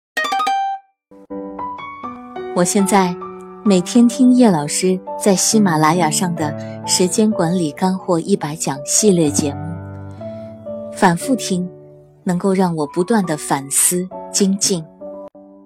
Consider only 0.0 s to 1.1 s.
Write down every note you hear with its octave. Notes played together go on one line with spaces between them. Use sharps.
D#5
D6
G5
D#6
G5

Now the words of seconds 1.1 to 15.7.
我现在每天听叶老师在喜马拉雅上的《时间管理干货一百讲》系列节目，反复听，能够让我不断的反思精进。